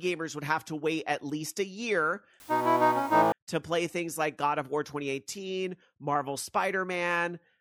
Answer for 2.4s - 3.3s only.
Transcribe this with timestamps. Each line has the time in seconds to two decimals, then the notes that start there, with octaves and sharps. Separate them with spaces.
2.49 B2 D#4
2.65 E4
2.80 D#4
2.95 C#4
3.10 A2 E3 D#4